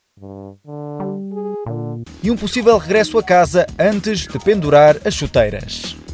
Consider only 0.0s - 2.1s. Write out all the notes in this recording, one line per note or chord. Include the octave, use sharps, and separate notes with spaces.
G2
D3
G3
G#4
A#2 D3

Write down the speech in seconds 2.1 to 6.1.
e um possível regresso a casa antes de pendurar as chuteiras.